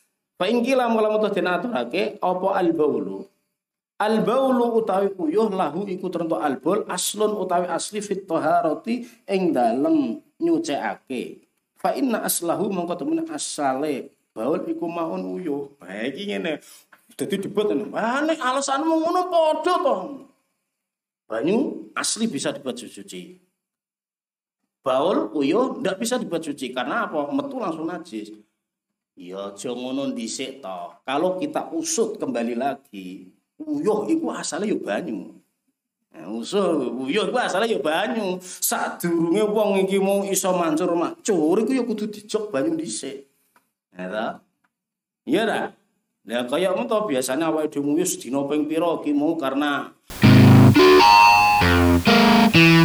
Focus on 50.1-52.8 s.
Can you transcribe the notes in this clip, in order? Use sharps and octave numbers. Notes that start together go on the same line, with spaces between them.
G#2 C3
D4 F#4
G#5 A#5
F2
G#3 A#3
E3